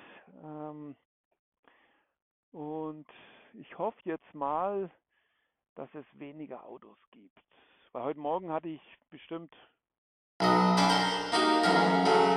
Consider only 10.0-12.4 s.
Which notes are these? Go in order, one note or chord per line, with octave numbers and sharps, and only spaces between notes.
B1 F#3 D#5
C#4 D4 B4 C5 D5
A#4 C5 C6
A#3 D#4 F#4 G4
A1 F#2 C#4 A#4
C#3 F#3 A3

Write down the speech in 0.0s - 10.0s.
Ähm, und ich hoffe jetzt mal, dass es weniger Autos gibt. Weil heute Morgen hatte ich bestimmt